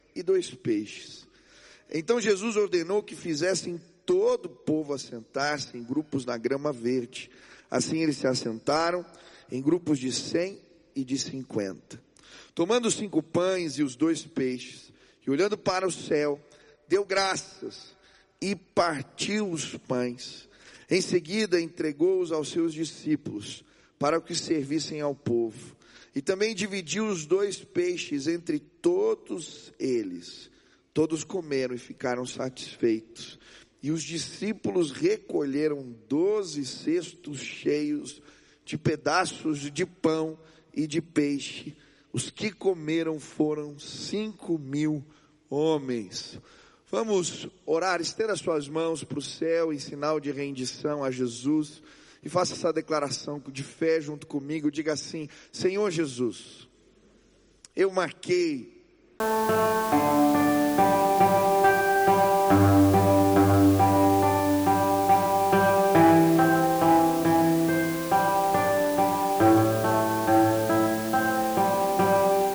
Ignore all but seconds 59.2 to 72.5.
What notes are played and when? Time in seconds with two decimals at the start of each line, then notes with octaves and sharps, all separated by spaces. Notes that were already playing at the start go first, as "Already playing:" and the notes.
Already playing: A3
59.49 A3
59.92 D3
60.34 D4
60.78 G3
61.20 G3
61.64 G4
62.07 G3
62.50 G2
62.94 G3
63.36 G2
63.79 G3
64.22 D4
64.66 G3
65.09 G3
65.52 G3
65.95 E3
66.38 C4
66.81 E3
67.25 E3
67.68 C5
68.11 G3
68.54 D4
68.98 G3
69.40 A2
69.84 A3
70.27 A2
70.69 E4
71.13 C4
71.57 G3
71.99 G3